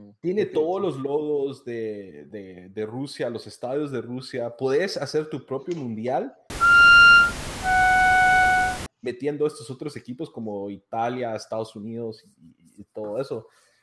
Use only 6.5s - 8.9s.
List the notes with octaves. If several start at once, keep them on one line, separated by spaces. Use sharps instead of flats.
F6
F#5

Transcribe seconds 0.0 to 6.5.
Tiene todos los logos de, de, Rusia, los estadios de Rusia. Puedes hacer tu propio mundial